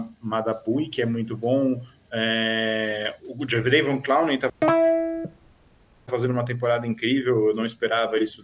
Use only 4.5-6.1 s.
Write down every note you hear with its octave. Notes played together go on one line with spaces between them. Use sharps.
D#4
E4